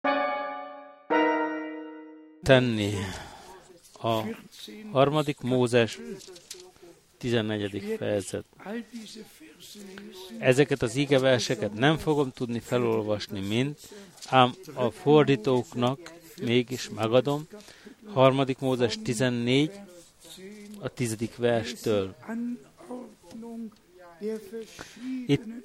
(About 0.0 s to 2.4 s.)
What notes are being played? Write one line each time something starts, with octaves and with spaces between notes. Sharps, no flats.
C#4 D5 F#5 G#5
D#4 A#4 B4 E5 A#5